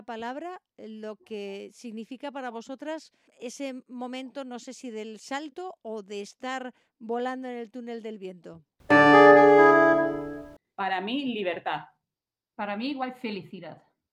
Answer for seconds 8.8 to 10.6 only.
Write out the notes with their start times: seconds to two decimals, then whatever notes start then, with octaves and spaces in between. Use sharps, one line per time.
8.90 D3 D5
9.13 G#4
9.35 G#4
9.57 E4